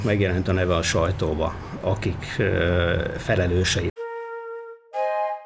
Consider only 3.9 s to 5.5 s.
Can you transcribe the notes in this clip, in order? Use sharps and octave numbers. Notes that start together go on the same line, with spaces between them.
A#4
C5 D#5 G#5